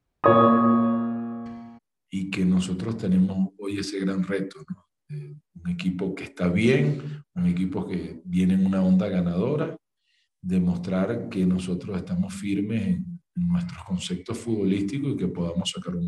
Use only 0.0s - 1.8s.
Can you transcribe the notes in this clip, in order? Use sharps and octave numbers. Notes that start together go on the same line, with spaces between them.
A#2 C#5 D#6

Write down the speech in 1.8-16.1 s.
y que nosotros tenemos hoy ese gran reto. ¿no? Eh, un equipo que está bien, un equipo que viene en una onda ganadora, demostrar que nosotros estamos firmes en, en nuestros conceptos futbolísticos y que podamos sacar un